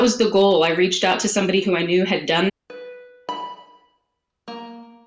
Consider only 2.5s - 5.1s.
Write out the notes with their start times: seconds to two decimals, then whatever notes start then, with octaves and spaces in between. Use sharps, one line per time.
2.70 B4
3.29 B5
4.48 A#3